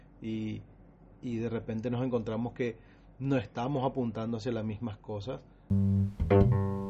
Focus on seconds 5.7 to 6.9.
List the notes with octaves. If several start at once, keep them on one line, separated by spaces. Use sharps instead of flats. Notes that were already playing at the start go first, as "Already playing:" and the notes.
Already playing: G2
E2
G2
B2
G2